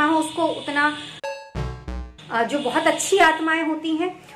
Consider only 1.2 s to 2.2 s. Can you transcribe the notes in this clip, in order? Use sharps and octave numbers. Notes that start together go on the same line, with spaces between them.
C#5 A5
B1 B2 D3
B1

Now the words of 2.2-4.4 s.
जो बहुत अच्छी आत्माएँ होती हैं,